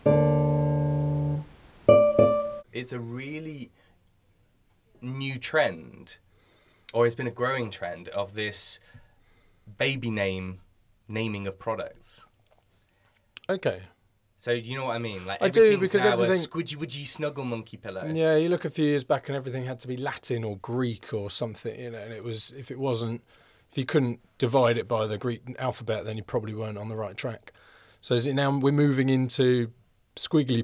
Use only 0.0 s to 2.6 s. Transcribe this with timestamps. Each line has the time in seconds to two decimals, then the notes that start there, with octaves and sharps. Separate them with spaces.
0.06 D#2 D3 D5
1.89 D5
2.19 D5